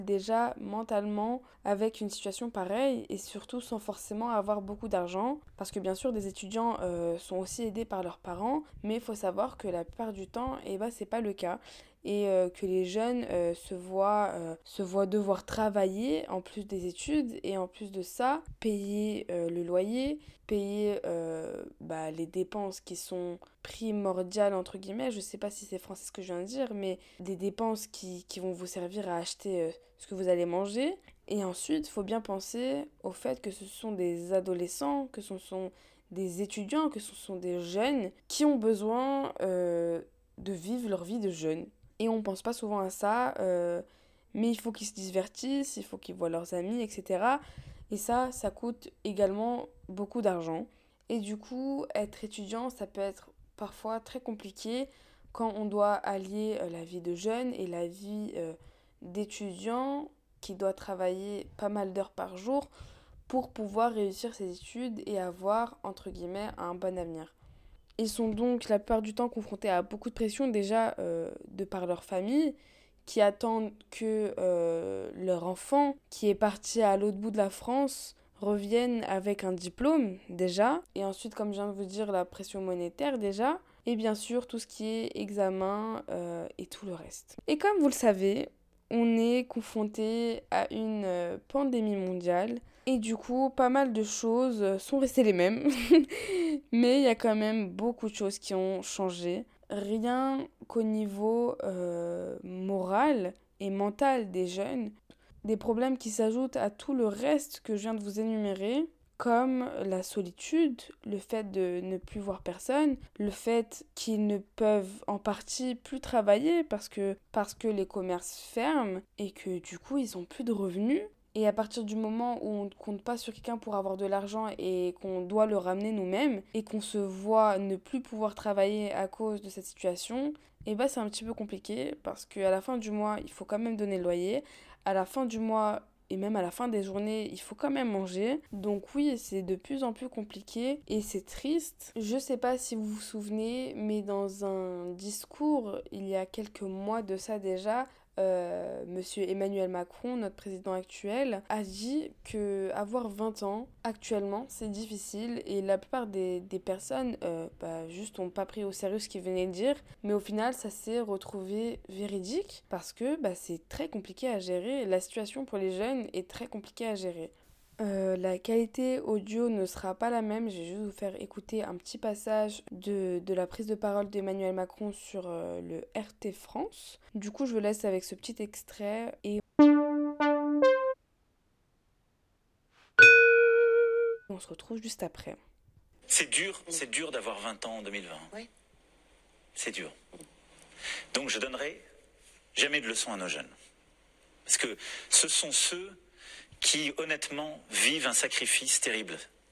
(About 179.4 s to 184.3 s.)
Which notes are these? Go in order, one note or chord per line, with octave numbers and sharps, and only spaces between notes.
D4
D4
C5
A#4 F#6 D#7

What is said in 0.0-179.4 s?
déjà mentalement avec une situation pareille et surtout sans forcément avoir beaucoup d'argent parce que bien sûr des étudiants euh, sont aussi aidés par leurs parents mais il faut savoir que la plupart du temps eh ben, c'est pas le cas et euh, que les jeunes euh, se, voient, euh, se voient devoir travailler en plus des études et en plus de ça, payer le loyer, payer bah, les dépenses qui sont primordiales entre guillemets, je sais pas si c'est français ce que je viens de dire, mais des dépenses qui, qui vont vous servir à acheter ce que vous allez manger. Et ensuite, il faut bien penser au fait que ce sont des adolescents, que ce sont des étudiants, que ce sont des jeunes qui ont besoin de vivre leur vie de jeunes et on pense pas souvent à ça, euh, mais il faut qu'ils se divertissent, il faut qu'ils voient leurs amis, etc. Et ça, ça coûte également beaucoup d'argent. Et du coup, être étudiant, ça peut être parfois très compliqué quand on doit allier euh, la vie de jeune et la vie euh, d'étudiant qui doit travailler pas mal d'heures par jour pour pouvoir réussir ses études et avoir, entre guillemets, un bon avenir. Ils sont donc la plupart du temps confrontés à beaucoup de pression déjà euh, de par leur famille qui attendent que euh, leur enfant qui est parti à l'autre bout de la France revienne avec un diplôme déjà et ensuite comme je viens de vous dire la pression monétaire déjà et bien sûr tout ce qui est examen euh, et tout le reste. Et comme vous le savez, on est confronté à une pandémie mondiale et du coup, pas mal de choses sont restées les mêmes. Mais il y a quand même beaucoup de choses qui ont changé. Rien qu'au niveau euh, moral et mental des jeunes. Des problèmes qui s'ajoutent à tout le reste que je viens de vous énumérer comme la solitude, le fait de ne plus voir personne, le fait qu'ils ne peuvent en partie plus travailler parce que, parce que les commerces ferment et que du coup ils ont plus de revenus Et à partir du moment où on ne compte pas sur quelqu'un pour avoir de l'argent et qu'on doit le ramener nous-mêmes et qu'on se voit ne plus pouvoir travailler à cause de cette situation, et eh ben, c'est un petit peu compliqué parce qu'à la fin du mois, il faut quand même donner le loyer. À la fin du mois, et même à la fin des journées, il faut quand même manger. Donc oui, c'est de plus en plus compliqué et c'est triste. Je sais pas si vous vous souvenez, mais dans un discours il y a quelques mois de ça déjà, euh, Monsieur Emmanuel Macron, notre président actuel, a dit que avoir 20 ans actuellement c'est difficile et la plupart des, personnes euh, bah, juste n'ont pas pris au sérieux ce qu'il venait de dire, mais au final ça s'est retrouvé véridique parce que bah, c'est très compliqué à gérer. La situation pour les jeunes est très compliquée à gérer. Euh, la qualité audio ne sera pas la même. Je vais juste vous faire écouter un petit passage de, la prise de parole d'Emmanuel Macron sur euh, le RT France. Du coup, je vous laisse avec ce petit extrait et